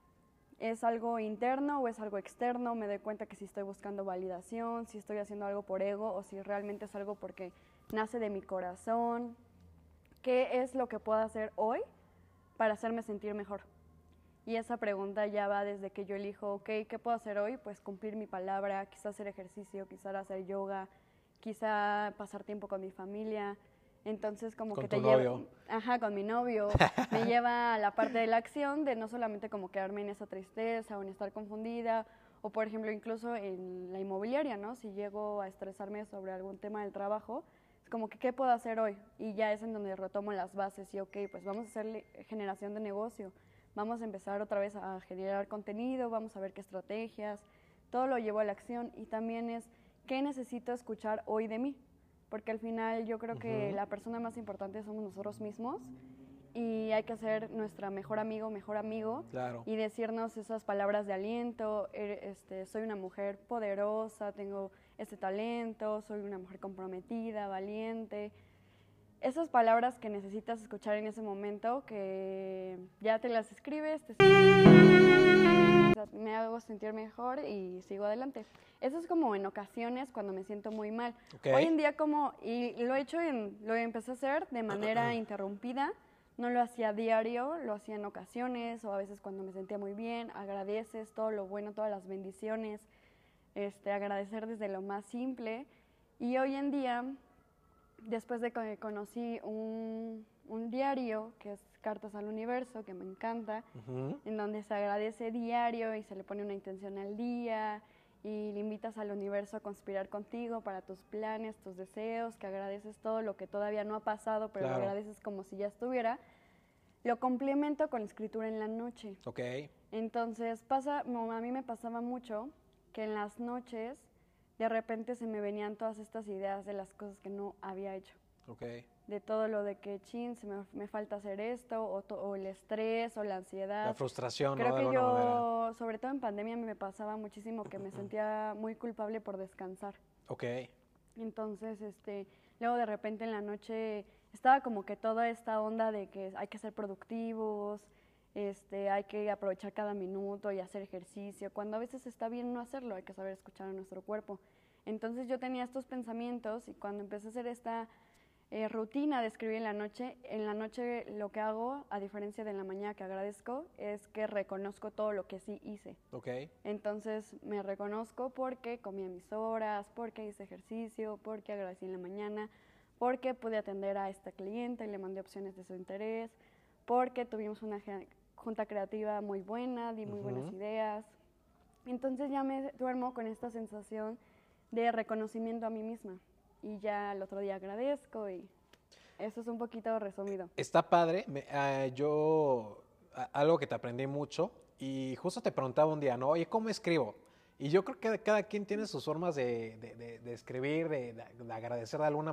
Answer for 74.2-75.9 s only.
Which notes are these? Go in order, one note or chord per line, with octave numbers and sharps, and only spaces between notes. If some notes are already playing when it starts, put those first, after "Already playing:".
Already playing: C3 D#3 F#3 G4
C#3 E3 G#3 F#4
F4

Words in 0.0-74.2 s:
¿es algo interno o es algo externo? Me doy cuenta que si estoy buscando validación, si estoy haciendo algo por ego o si realmente es algo porque nace de mi corazón. ¿Qué es lo que puedo hacer hoy para hacerme sentir mejor? Y esa pregunta ya va desde que yo elijo, ok, ¿qué puedo hacer hoy? Pues cumplir mi palabra, quizás hacer ejercicio, quizás hacer yoga, quizá pasar tiempo con mi familia. Entonces como que te lleva, ajá, con mi novio, me lleva a la parte de la acción de no solamente como quedarme en esa tristeza o en estar confundida o por ejemplo incluso en la inmobiliaria, ¿no? Si llego a estresarme sobre algún tema del trabajo, es como que qué puedo hacer hoy y ya es en donde retomo las bases y ok, pues vamos a hacer generación de negocio, vamos a empezar otra vez a generar contenido, vamos a ver qué estrategias, todo lo llevo a la acción y también es ¿qué necesito escuchar hoy de mí? Porque al final yo creo que la persona más importante somos nosotros mismos y hay que ser nuestra mejor amigo, mejor amigo y decirnos esas palabras de aliento, este, soy una mujer poderosa, tengo este talento, soy una mujer comprometida, valiente, esas palabras que necesitas escuchar en ese momento, que ya te las escribes,